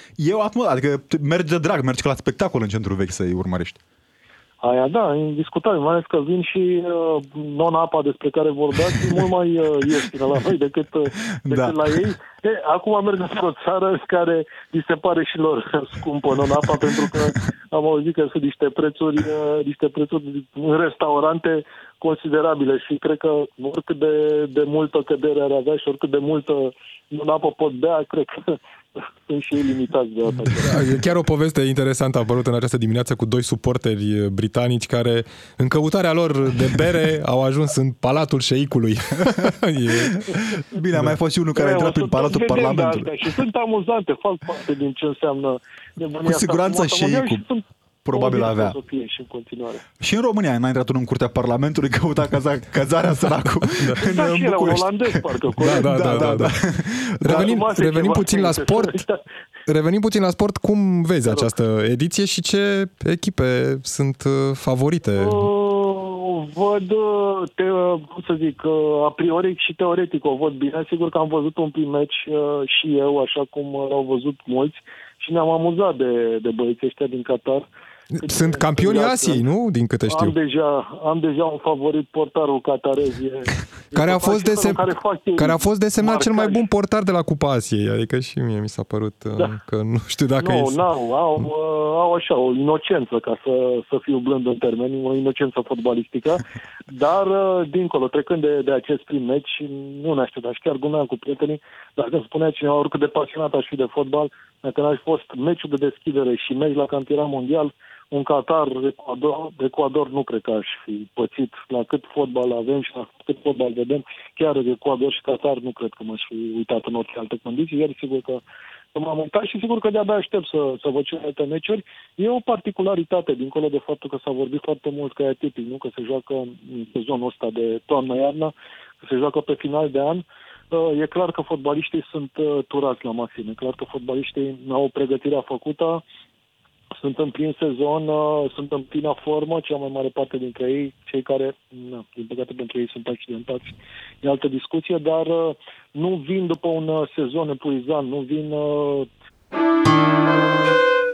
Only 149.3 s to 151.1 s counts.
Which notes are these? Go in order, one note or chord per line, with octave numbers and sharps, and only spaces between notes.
D4 E4
D#3
C5
B4